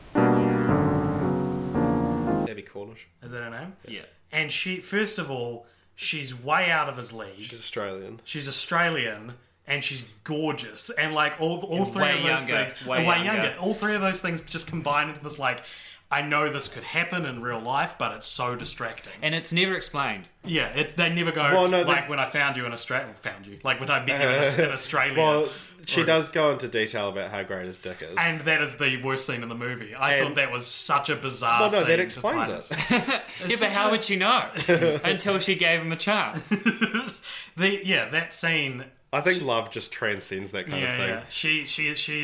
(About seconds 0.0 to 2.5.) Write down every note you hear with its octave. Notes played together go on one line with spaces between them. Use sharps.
B2 G3 A#3 D4 F#4
G#1 F#2 D3
C#3 F#3 B3
E2 C#3 F3 A#3 D4
D#3 G#3 C4 F4